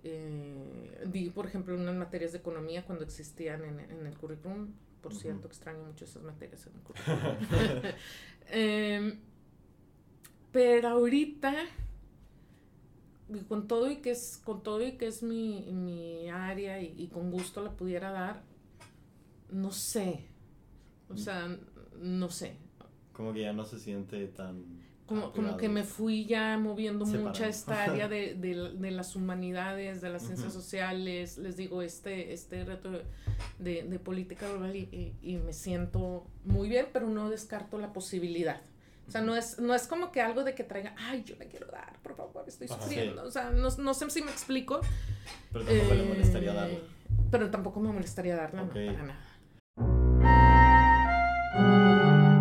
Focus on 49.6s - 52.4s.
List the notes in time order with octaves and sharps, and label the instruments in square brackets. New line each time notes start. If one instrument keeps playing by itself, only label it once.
[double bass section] B1
[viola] C4 A#5
F5
[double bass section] B2 F#3 G3 [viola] G#4 F#5
[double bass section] D3 G3